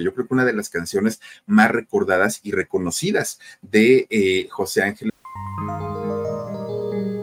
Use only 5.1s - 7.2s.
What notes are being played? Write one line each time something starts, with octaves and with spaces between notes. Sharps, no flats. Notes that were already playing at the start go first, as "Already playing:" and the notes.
C6
G2 A#5
C6
D#3 G#3 D#6
F5
G2 G#4
A#4
D#3 G#3
D5
A#2 D#5
D5
G3
A#4
A#2 G#4
G3 G#4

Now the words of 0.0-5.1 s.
Yo creo que una de las canciones más recordadas y reconocidas de eh, José Ángel